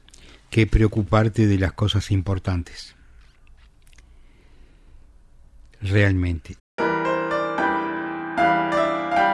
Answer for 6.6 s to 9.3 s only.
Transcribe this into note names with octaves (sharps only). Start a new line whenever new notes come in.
E2 E3 G3 A#4
C5
D5
E2 E3 G3 G5
E2 E3 G3 F5
D5
E5
F5
G3 G5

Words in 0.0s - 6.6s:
que preocuparte de las cosas importantes realmente.